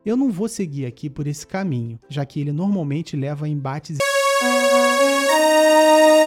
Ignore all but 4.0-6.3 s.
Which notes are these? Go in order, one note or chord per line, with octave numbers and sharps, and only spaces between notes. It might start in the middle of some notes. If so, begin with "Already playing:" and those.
Already playing: C#5
B3
B3
C#4
D#4 A#5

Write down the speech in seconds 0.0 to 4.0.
Eu não vou seguir aqui por esse caminho, já que ele normalmente leva a embates